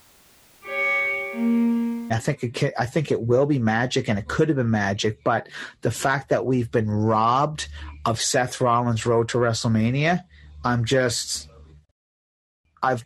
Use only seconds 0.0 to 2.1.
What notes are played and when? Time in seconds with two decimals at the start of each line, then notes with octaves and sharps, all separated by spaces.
0.65 G4 C#5
1.33 A#3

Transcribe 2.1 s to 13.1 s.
I think it can, I think it will be magic and it could have been magic, but the fact that we've been robbed of Seth Rollins' road to WrestleMania, I'm just I've